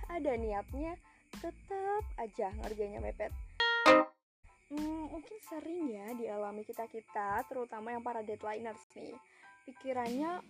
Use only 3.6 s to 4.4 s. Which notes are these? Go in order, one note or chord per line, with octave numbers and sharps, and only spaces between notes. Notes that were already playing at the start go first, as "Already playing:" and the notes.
Already playing: A#4
G3 C4 D#4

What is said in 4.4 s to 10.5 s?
Hmm, mungkin sering ya dialami kita-kita, terutama yang para deadlineers nih. Pikirannya